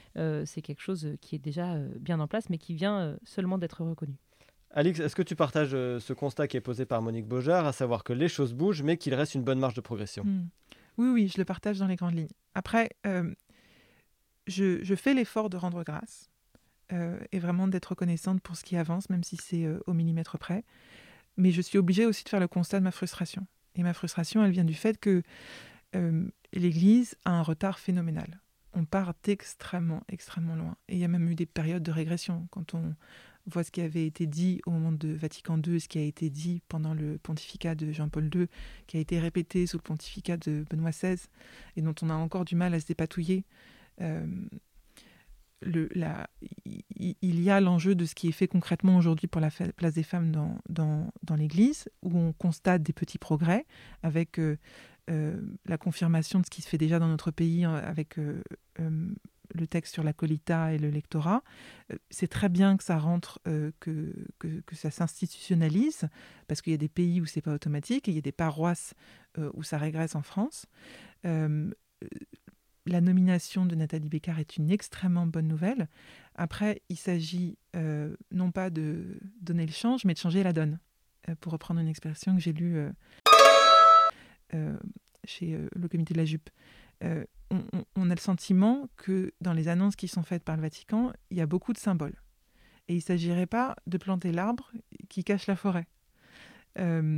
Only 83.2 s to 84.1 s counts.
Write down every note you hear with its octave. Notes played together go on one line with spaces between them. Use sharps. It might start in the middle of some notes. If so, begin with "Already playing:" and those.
D#6
E5
C#5
E5